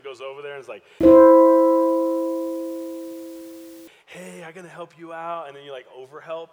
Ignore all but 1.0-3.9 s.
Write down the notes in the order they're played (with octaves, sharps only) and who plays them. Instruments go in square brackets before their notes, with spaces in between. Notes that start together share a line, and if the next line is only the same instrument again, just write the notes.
[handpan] E4 C5